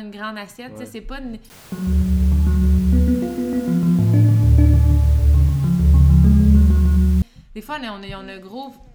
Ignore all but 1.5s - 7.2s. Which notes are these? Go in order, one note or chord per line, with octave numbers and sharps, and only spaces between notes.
F#3
D2
D2
D2
D3
F#3
D2
D2
B3
B3
F4
B3
B3
F3
F3
A2
D4
D3
D2
D4
D3
D3
D2
D2
C#3
C#3
F3
D2
C#3
F3
G#3
D2
F#3
F#3
F#3